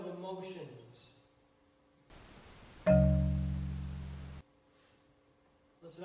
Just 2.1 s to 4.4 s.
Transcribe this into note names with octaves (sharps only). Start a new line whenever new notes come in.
D2 C#3 F#3 D#5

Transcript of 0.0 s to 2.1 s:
of emotions.